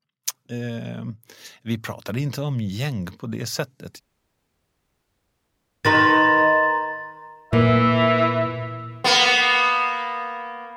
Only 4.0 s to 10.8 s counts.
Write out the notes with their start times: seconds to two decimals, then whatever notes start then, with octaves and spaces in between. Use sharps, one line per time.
5.85 D#3 D#4 B4 A#5 C6 A6
7.53 A#2 E3 A#3 E5
9.04 A#3 B3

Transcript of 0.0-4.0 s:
eh, vi pratade inte om gäng på det sättet.